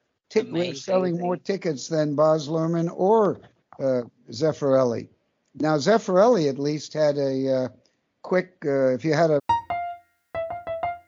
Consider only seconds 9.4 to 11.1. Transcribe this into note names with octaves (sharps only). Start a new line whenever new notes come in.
A#5
F5
E5
F5
E5
F5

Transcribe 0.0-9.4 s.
Tic- we're selling more tickets than Baz Luhrmann or uh, Zeffirelli. Now Zeffirelli at least had a uh, quick. Uh, if you had a